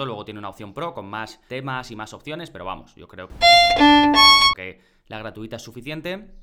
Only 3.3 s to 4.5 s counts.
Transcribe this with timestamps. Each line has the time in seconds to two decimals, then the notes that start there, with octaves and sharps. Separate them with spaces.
3.42 F5
3.78 D4
4.15 C#6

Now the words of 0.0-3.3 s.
Luego tiene una opción pro con más temas y más opciones, pero vamos, yo creo